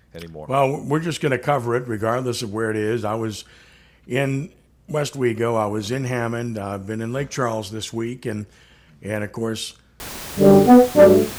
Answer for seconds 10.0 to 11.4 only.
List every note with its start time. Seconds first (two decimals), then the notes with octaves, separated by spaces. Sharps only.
10.38 F#2 D3 G3
10.67 B3
10.95 G2 F#3 A3 D4